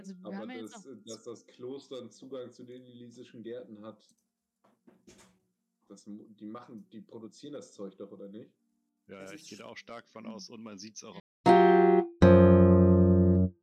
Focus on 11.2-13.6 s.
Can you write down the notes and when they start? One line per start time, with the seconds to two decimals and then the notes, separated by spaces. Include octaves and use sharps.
11.46 F#3 F4 G4
12.22 F#2 F3